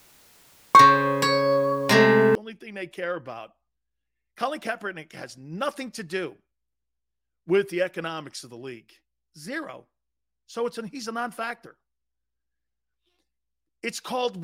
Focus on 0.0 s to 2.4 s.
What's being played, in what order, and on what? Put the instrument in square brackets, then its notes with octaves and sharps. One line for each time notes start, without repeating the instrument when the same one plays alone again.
[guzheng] C#3 C5 [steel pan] C#6
[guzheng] C#5
C3 G#3 A3